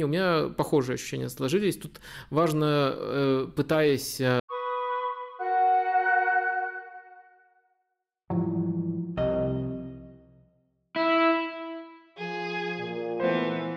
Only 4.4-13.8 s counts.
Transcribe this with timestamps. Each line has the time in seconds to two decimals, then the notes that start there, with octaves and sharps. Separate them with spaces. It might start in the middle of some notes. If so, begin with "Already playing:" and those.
4.49 B4 C#6 D#6
5.39 F#4 A#4 F#5 F#6
8.30 G#2 E3 F3 G3
9.17 C2 C3 D#5
10.96 E4
12.18 F3 G#4
12.78 A#2
13.20 E3 A3 B3 C5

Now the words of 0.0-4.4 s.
У меня похожие ощущения сложились. Тут важно, э, пытаясь,